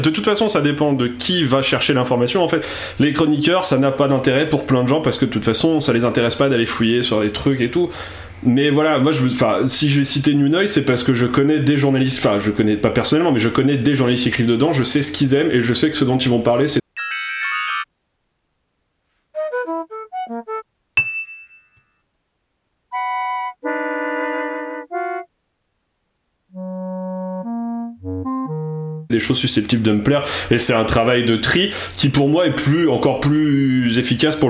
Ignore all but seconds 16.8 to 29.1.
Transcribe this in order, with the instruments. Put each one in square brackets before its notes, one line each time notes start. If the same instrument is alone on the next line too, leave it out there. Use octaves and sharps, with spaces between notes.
[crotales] E6 F6 G#6 A#6 E7
G6 B6 C#7 D#7 F#7
G6 D7
C#6 F6 A6 C#7
D#6 F#6 G#6 F7
D6 E6 F6 G6 D#7 G7
[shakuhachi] D#5
B4
E4
A4
F#5
A#3
A4
[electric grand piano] E7
[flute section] F#5 B5
D4 D#4 B4
F4 F#4 F5
[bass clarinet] F#3
A#3
F#2
C4
D#3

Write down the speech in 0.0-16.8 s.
De toute façon, ça dépend de qui va chercher l'information. En fait, les chroniqueurs, ça n'a pas d'intérêt pour plein de gens parce que de toute façon, ça les intéresse pas d'aller fouiller sur des trucs et tout. Mais voilà, moi, je, enfin, si j'ai cité New Noise, c'est parce que je connais des journalistes. Enfin, je connais pas personnellement, mais je connais des journalistes qui écrivent dedans. Je sais ce qu'ils aiment et je sais que ce dont ils vont parler, c'est